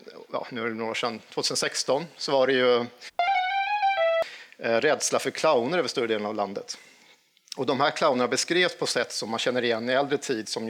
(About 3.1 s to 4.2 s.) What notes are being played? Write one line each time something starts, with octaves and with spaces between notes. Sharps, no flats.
F5
G5
F#5
G5
G#5
G5
E5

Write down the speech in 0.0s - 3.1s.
ja, nu är det några år sedan, 2016, så var det ju